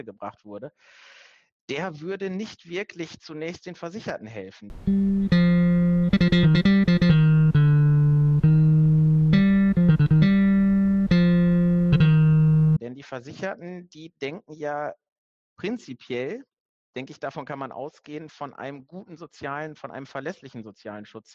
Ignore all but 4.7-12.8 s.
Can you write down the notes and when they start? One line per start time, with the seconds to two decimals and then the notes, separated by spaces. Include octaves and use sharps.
4.87 G3
5.32 F3
6.13 G3
6.21 F3
6.32 F3
6.43 D#3
6.55 F3
6.65 G3
6.88 F3
7.01 F3
7.09 D#3
7.55 D3
8.44 D#3
9.33 G3
9.77 F3
9.89 D#3
9.99 D3
10.11 D#3
10.22 G3
11.11 F3
11.92 D3
12.00 D#3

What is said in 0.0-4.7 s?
gebracht wurde, der würde nicht wirklich zunächst den Versicherten helfen.